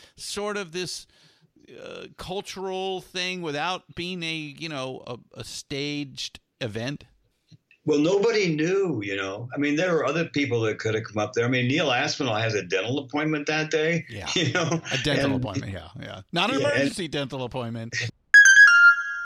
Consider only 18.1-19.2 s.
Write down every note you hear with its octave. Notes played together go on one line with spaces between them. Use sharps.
G#6
G6
G#6
F6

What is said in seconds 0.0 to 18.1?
sort of this uh, cultural thing without being a you know a, a staged event Well, nobody knew, you know. I mean, there were other people that could have come up there. I mean, Neil Aspinall has a dental appointment that day. Yeah. You know, a dental And appointment yeah yeah not an Yeah, and- emergency dental appointment